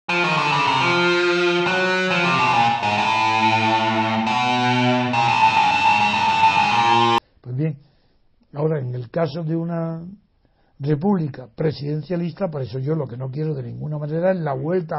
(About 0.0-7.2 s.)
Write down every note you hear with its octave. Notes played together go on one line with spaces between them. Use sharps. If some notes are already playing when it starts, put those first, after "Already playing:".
F3
D#3
D3
C#3
C3
F3
F#3
F3
C3
B2
A#2
G#2
A2
B2
A#2
A2
G2
F#2
G2
G#2
G#2
G2
G2
G2
G#2
A#2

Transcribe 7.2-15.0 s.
Pues bien, ahora en el caso de una república presidencialista, por eso yo lo que no quiero de ninguna manera es la vuelta